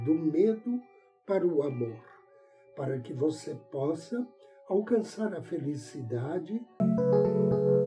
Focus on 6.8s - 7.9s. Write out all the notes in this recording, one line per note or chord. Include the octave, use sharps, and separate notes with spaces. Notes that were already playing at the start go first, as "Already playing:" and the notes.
Already playing: C#3 F#3 A3 E5
C#3 B4
G#4
F#3 A3 A4
C#3 G#4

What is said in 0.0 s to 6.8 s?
do medo para o amor para que você possa alcançar a felicidade,